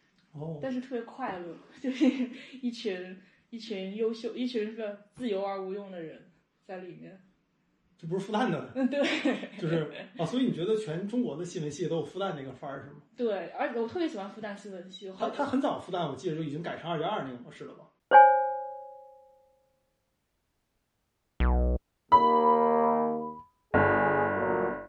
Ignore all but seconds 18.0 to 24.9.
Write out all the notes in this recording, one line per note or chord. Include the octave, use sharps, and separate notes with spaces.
C5 C#5 G#5
B1
D#2 A#3 B5
G1 G#4
A#2 F#3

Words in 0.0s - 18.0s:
哦，但是特别快乐，就是一群一群优秀、一群个自由而无用的人在里面。这不是复旦的，嗯，对就是啊，所以你觉得全中国的新闻系都有复旦那个范儿是吗？对，而且我特别喜欢复旦新闻系，好他他很早复旦，我记得就已经改成二加二那个模式了吧？